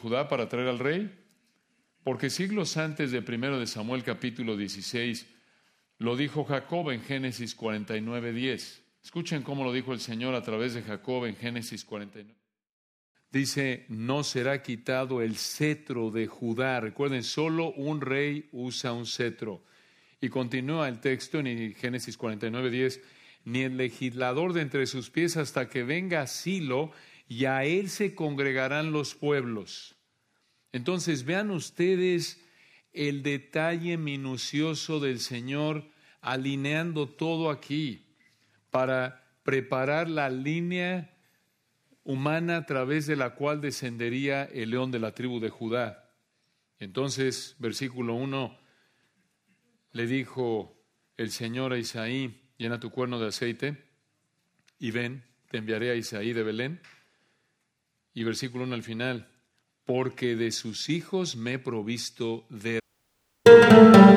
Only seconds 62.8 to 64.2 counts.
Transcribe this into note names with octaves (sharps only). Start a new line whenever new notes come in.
A#3
A#3
A3
G3